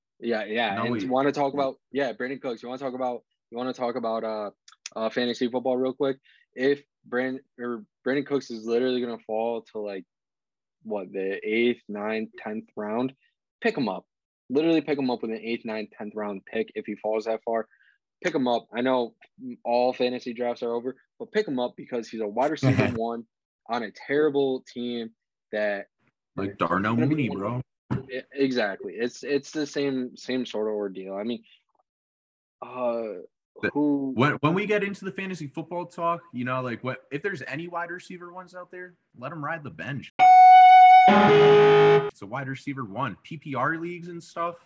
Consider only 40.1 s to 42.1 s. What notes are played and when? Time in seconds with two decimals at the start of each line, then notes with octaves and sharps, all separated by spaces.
40.20 F#5
41.08 G3 G#3
41.27 D#3 G#4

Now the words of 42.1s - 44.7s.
It's a wide receiver one, PPR leagues and stuff.